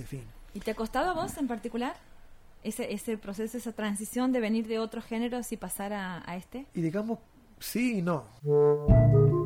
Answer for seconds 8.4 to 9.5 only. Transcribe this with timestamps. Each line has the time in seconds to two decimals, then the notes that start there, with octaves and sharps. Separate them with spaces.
8.42 D3
8.88 A#2 D3 E5
9.12 G#4
9.31 F4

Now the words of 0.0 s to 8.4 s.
fin. ¿Y te ha costado a vos en particular ese, ese proceso, esa transición de venir de otros géneros y pasar a, a este? Y digamos, sí y no,